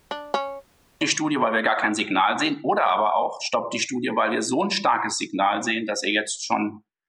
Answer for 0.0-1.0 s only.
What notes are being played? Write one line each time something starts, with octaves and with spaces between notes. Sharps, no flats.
D4
C#4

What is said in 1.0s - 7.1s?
die Studie, weil wir gar kein Signal sehen oder aber auch stoppt die Studie, weil wir so ein starkes Signal sehen, dass ihr jetzt schon